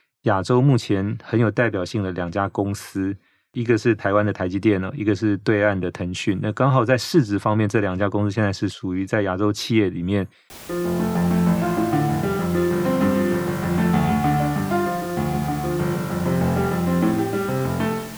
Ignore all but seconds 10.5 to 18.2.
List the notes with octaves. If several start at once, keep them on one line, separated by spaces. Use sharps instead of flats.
F3
F1
A3
F2
A3
A1
F4
A2
D3
F1
G3
F2
F3
G1
C4
G2
F3
G1
G1
F2
A3
D2
D2
D3
D4
G2
F4
F3
F3
D2
D2
D3
F3
G1
G1
F2
C3
F1
G3
F2
C4
A2
G4
G3
C3
F1
A3